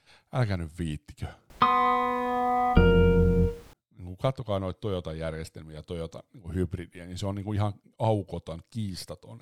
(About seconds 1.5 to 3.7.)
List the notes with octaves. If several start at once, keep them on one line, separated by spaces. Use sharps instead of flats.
B3 C6 D#6
E1 F2 A#4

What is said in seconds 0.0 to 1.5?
älkää nyt viittikö